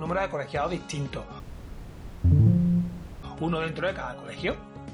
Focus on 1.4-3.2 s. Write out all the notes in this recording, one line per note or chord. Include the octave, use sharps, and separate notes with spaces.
F2
D3
A2
F3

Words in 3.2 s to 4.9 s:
uno dentro de cada colegio.